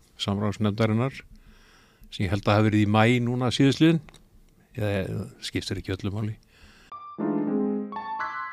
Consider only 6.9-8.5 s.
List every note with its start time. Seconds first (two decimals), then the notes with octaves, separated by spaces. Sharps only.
6.92 D6
7.18 E3 G#3 A3 D4 D#4 F4
7.47 G#3 C4
7.92 A5 C#6
8.19 C6 D6 E6 F#6 G#6 B6